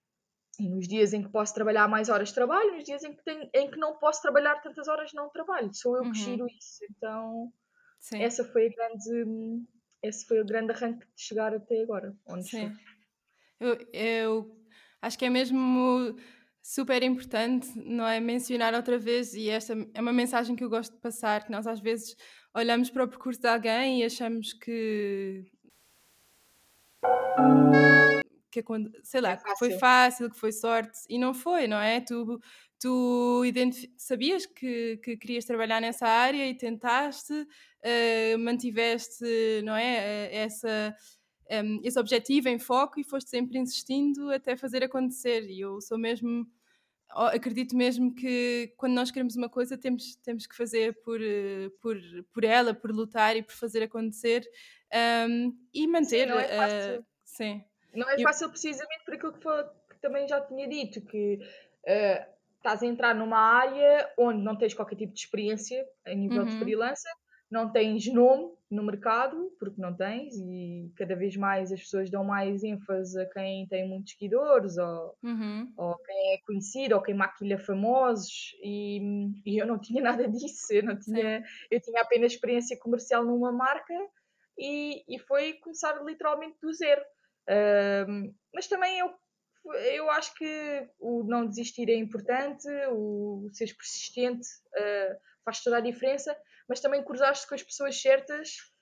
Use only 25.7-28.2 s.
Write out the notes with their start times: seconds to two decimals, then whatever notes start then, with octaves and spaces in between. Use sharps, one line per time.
27.03 B4 C5 F#5
27.37 D3 C4 F#5 G#5 E6
27.73 A4 C#5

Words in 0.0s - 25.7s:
E nos dias em que posso trabalhar mais horas, trabalho, nos dias em que, tenho, em que não posso trabalhar tantas horas, não trabalho. Sou eu que uhum. giro isso. Então, Sim. Essa foi a grande, esse foi o grande arranque de chegar até agora, onde Sim. Eu, eu acho que é mesmo super importante, não é? Mencionar outra vez, e esta é uma mensagem que eu gosto de passar, que nós às vezes olhamos para o percurso de alguém e achamos que,